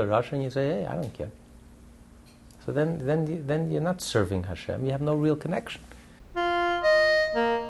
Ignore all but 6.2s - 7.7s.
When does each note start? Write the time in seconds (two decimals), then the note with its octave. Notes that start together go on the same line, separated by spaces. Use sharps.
6.36 F4
6.84 D#5
7.35 A#3